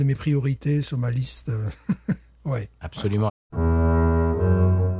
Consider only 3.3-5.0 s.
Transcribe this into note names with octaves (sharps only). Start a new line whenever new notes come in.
E2
F#2